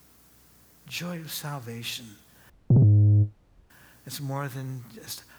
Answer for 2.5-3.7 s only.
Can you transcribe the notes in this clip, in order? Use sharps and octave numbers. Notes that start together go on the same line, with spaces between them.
A#2
C3
G#2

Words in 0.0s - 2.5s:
Joy of salvation.